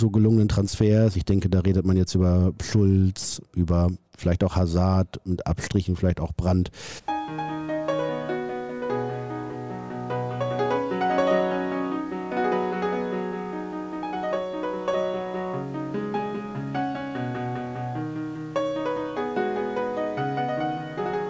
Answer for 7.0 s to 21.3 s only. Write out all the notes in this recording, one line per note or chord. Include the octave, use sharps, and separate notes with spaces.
D#4 G#5
D#3
G#5
D#4
D#4 D#5
D#3 C#5
B4
B3
B3 F#4
B3
B3
B4
B2 G#4
B2
D#4
B2
F#3
B2
B2 B4
B2
C#5
B2
G#4
C#4 B4
F#3
F#5
C#4 D#5
C#5
F#3 D#5
C#4
C#4
D#4
F#3
B3
F#4
G#4
F#3 B4
F#3
G#4
B3
F#3
F#3
D#4
D#4
D#4
G#5
F#3 F#5
D#5
F#3 C#5
D#4
B4
F#3
C#5
F#3 D#5
F#3
F#3
C#3
D#4
G#3
G#3 G#5
G#3
C#3
C#4 F#5
C#4
B2
B2
B2
B2
D#3
D#3
D#3
D#3 C#5
D#4
B4
D#4
B3 G#4
G#3 F#4
B3 G#4
B3 B4
D#4 D#5
C#3 F#5
B3 F#5
D#5
D#3 F#5
D#3
F#3 G#4
F#4
G#4